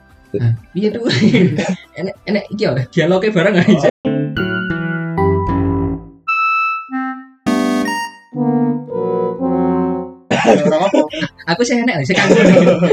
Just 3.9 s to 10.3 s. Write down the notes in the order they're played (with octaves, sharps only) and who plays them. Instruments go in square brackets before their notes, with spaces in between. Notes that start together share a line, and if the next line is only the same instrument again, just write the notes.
[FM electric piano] D3 A3 C4
[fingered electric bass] A2 [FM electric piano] F#3 F6 F#6
[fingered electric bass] E3
[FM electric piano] F#2 G4 B5
[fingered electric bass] G#1 E3 C#4
[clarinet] E6
C4
[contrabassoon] G2 [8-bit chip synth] A3 B3
[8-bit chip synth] A#5 A#6
[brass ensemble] D3 A#3 B3
A#1 F#3 A#4 B4
F2 F#3 C4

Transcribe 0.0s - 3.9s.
nah, iya tuh. enek enek iki ya dialoge bareng oh, aja.